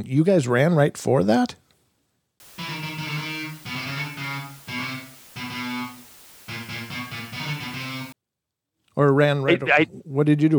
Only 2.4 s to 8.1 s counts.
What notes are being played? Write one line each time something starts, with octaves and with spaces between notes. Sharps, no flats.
E3
D#3
D#3
D#3
D3
D#3
B2
C3
C#3
D3
C#3
B2
C3
B2
B2
A#2
A#2
B2
A#2
B2
D#3
D3
B2
C3